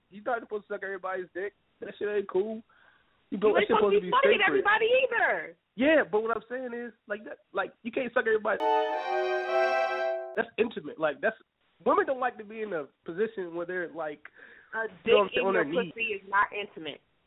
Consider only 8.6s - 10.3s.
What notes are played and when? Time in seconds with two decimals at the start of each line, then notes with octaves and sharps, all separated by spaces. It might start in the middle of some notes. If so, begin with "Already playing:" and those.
Already playing: D#4 A4 D#5 F#5 A5
8.95 F#4 C5 D#5 G5
9.47 F#4 C5 E5 G5